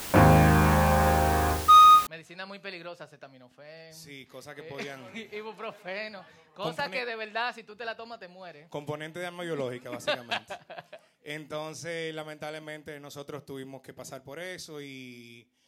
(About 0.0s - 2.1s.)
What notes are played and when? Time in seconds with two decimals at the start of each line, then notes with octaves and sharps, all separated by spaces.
0.14 G#1 D#2 G#2
1.69 D#6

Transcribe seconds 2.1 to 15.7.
Medicina muy peligrosa, acetaminofén. Sí, cosas que eh, podían... ibuprofeno. Cosas Compone- que de verdad, si tú te la tomas, te mueres. Componente de arma biológica, básicamente. Entonces, lamentablemente, nosotros tuvimos que pasar por eso y,